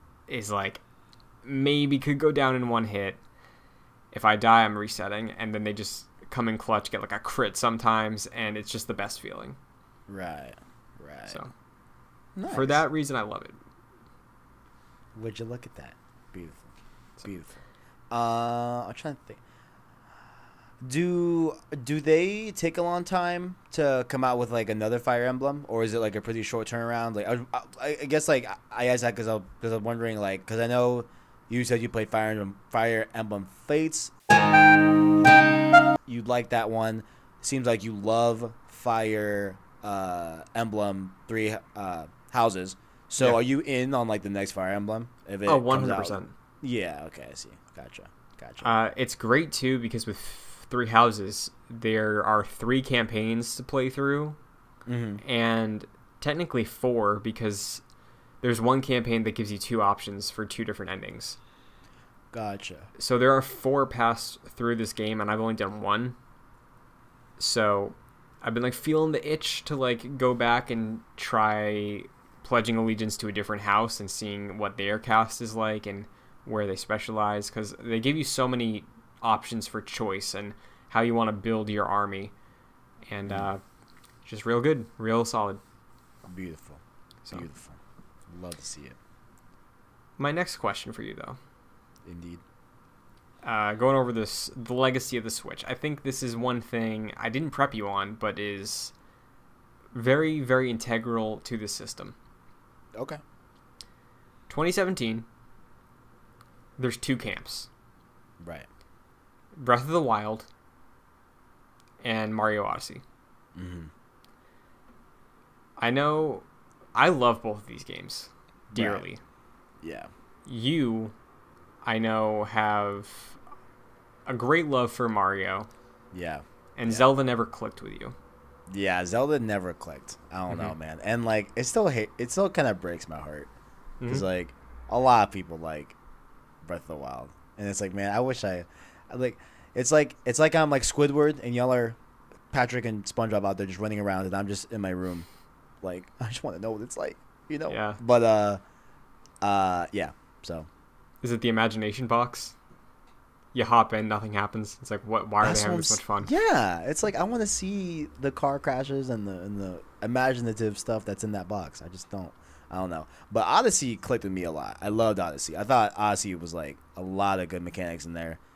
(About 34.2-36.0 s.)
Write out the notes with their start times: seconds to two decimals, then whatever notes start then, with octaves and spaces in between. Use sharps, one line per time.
34.30 G#2 D#3 G#3 D#4 G#5
34.53 G5
35.25 C#3 G#3 D#4 G5
35.73 F5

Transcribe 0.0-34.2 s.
is like maybe could go down in one hit. If I die, I'm resetting, and then they just come in clutch, get like a crit sometimes, and it's just the best feeling. Right, right. So Nice. for that reason, I love it. Would you look at that? Beautiful, beautiful. Uh, I'm trying to think. Do do they take a long time to come out with like another Fire Emblem, or is it like a pretty short turnaround? Like I, I, I guess like I asked that because I because I'm wondering like because I know you said you played Fire Emblem Fire Emblem Fates.